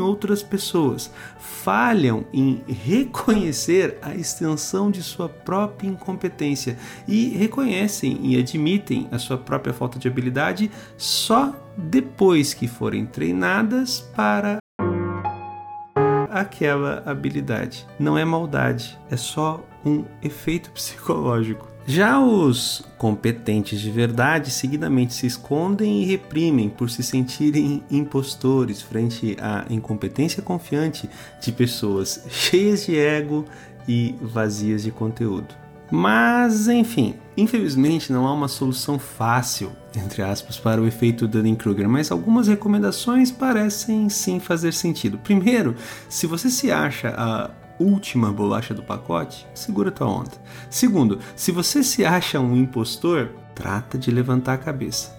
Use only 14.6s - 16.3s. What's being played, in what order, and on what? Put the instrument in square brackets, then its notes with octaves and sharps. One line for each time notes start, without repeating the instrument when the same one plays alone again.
[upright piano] G2 F3
G#5
[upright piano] D3 [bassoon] G#4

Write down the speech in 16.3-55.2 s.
aquela habilidade. Não é maldade, é só um efeito psicológico. Já os competentes de verdade seguidamente se escondem e reprimem por se sentirem impostores frente à incompetência confiante de pessoas cheias de ego e vazias de conteúdo. Mas, enfim, infelizmente não há uma solução fácil, entre aspas, para o efeito Dunning-Kruger, mas algumas recomendações parecem sim fazer sentido. Primeiro, se você se acha a última bolacha do pacote, segura tua onda. Segundo, se você se acha um impostor, trata de levantar a cabeça.